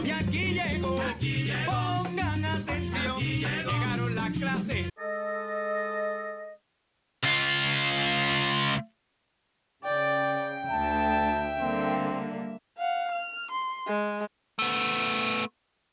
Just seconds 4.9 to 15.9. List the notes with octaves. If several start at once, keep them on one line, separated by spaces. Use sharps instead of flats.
G#3 A4 D#5
C#2 F4
C#3 D5 G5
D2 E5 A5
D3 G3 A#3 C4
F5 F#5
F6
C6
G#3
A3 B3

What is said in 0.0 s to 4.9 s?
Y aquí llegó, aquí llegó. Pongan atención. Llegaron las clases.